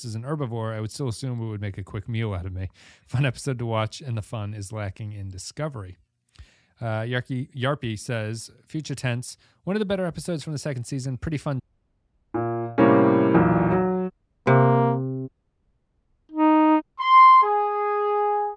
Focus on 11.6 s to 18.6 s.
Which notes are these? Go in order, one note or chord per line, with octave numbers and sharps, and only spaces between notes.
A#2
A2 C3 G3 A#3 C#4
B1 E2 A#2
F#3
C3 A#3
D#4
C6
G#4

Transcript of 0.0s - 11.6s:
is an herbivore, I would still assume it would make a quick meal out of me. Fun episode to watch, and the fun is lacking in discovery. Uh, Yarky, Yarpy says, Future tense, one of the better episodes from the second season. Pretty fun